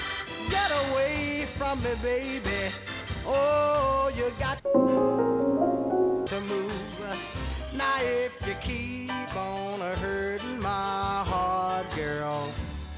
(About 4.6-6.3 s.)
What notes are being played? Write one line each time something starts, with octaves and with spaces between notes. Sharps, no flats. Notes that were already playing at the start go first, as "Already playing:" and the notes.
C#5
A#2 F3 G#3 C4 D#4 C5
G#4
C5
A#4
C#4 C#5
D#5
F4 F5
F#4 F#5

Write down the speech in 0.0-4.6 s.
get away from me, baby. Oh, you got